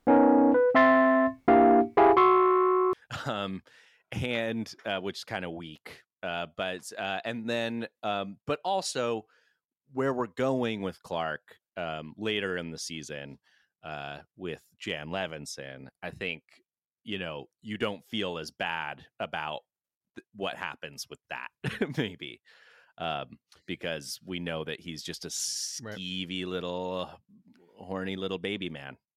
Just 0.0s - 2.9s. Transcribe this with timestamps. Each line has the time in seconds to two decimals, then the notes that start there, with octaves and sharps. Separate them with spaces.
0.07 B3 C#4 D#4 A#4
0.54 B4
0.75 C4 E5 C6 A6
1.48 A#3 D4 E4 G4 F5
1.97 E4 G4 G#4 F5 G#5 B5
2.17 F#4 C6 C#6 E6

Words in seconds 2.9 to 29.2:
um, and uh, which is kind of weak. Uh, but uh, and then um, but also where we're going with Clark um, later in the season uh, with Jan Levinson, I think you know you don't feel as bad about th- what happens with that maybe um, because we know that he's just a Right. skeevy little horny little baby man.